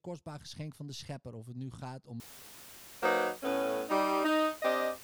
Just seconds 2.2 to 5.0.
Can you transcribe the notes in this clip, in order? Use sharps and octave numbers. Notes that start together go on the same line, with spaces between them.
F#3 A#3 D#4 B4 C5
A2 A3 B3 C#4
G3 D#4
D#4
C4 D4 G4 D#5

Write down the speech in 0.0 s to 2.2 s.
kostbaar geschenk van de schepper. Of het nu gaat om